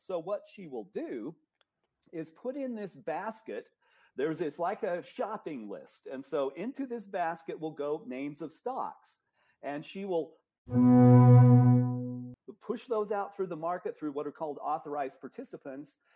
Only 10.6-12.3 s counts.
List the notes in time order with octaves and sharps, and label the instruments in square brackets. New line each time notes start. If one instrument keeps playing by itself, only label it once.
[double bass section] B2 B3